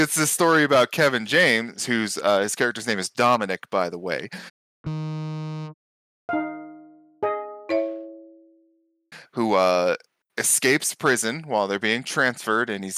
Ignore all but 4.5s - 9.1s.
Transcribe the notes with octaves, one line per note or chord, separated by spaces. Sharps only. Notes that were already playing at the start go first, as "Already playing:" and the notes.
D#3
D#4 F5
G#4 D#5
E4 C#5 E5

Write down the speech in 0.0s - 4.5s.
it's this story about kevin james who's uh, his character's name is dominic by the way